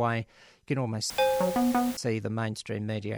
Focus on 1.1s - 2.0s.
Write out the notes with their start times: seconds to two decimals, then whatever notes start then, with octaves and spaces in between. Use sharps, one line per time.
1.18 C5 G#5
1.40 F#3
1.56 B3
1.74 B3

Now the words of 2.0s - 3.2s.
see the mainstream media